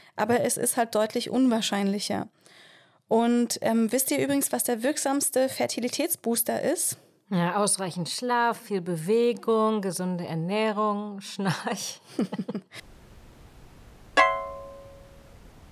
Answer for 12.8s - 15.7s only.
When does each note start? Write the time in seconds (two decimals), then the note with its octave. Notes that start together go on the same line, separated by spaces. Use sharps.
14.17 C#5 E5 F#5 C6